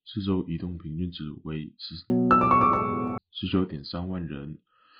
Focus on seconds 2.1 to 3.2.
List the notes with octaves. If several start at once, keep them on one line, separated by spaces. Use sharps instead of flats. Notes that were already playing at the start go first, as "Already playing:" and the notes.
Already playing: B2 F#3
E6
D6
C#6
D6
C#6